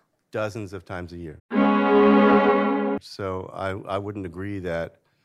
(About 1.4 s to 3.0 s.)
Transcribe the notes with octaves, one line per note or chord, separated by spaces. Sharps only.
G#3 B3 C#4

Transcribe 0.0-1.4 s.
dozens of times a year.